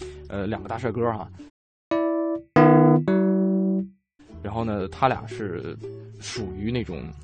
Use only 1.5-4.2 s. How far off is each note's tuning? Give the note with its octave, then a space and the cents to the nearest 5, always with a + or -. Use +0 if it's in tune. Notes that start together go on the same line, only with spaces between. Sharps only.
E4 +0 D5 -5
D#3 -20 B3 -5 E4 +40
G3 -45 E4 +0